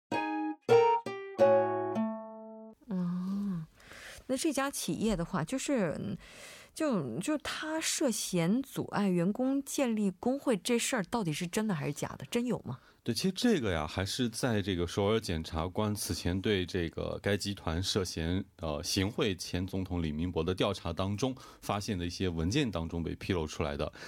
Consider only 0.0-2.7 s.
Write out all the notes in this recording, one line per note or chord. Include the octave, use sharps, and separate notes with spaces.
D#4 G#4 G#5
A4 A#4 E5 F#5 G5 A#5
G4
A2 F#4 C#5 G#5
A3